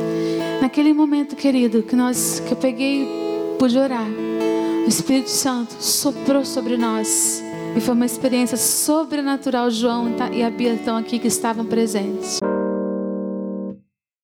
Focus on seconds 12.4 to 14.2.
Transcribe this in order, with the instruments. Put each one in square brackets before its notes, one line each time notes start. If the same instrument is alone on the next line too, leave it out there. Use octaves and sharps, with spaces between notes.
[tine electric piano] G3 A#3 D#4 A#4 C5